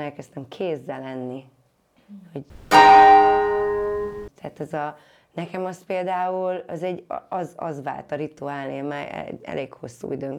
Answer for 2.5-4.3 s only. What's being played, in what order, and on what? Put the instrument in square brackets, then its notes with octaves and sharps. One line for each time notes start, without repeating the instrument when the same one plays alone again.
[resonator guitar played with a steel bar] G#2 G#3 G5 A#5